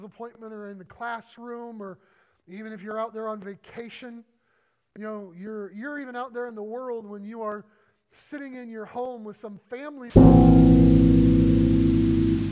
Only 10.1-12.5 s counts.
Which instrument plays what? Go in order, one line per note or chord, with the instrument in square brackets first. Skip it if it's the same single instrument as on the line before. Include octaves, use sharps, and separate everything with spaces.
[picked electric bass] G#1 A#2 E3 C4